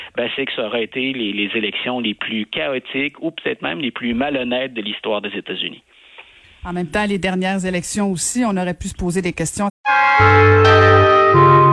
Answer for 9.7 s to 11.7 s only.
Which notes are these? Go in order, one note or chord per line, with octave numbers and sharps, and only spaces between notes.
C#4 C5 G#5
G2 A4
G4 D#5
C#3 F4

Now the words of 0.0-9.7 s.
ben c'est que ça aurait été les élections les plus chaotiques ou peut-être même les plus malhonnêtes de l'histoire des États-Unis. En même temps, les dernières élections aussi, on aurait pu se poser des questions à